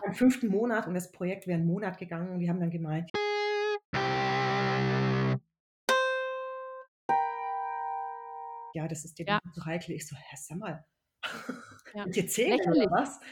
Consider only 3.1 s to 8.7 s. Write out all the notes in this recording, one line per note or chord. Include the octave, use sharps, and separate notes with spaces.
G#4
C2 G4
C5
A#4 G5 B5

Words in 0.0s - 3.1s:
Am fünften Monat und das Projekt wäre einen Monat gegangen und die haben dann gemeint,